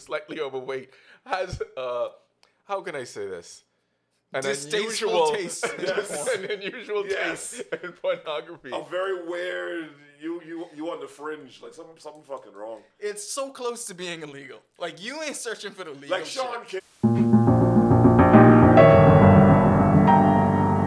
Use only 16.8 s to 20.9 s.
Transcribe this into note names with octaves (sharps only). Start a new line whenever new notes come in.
A#2
A#2
A#2
A#1
A#1
A#2
A#1
A#1
A#1
A#2 D#4 G4
A#2
A#1
D#3 C#5 E5
G1
G1
G2
G1
G1
G2
G2
G1
G5 A#5